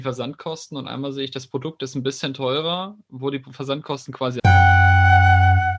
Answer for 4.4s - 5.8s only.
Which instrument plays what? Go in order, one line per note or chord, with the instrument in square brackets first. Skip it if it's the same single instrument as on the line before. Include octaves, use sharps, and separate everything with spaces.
[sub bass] F#2 [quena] F#5 [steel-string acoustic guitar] G5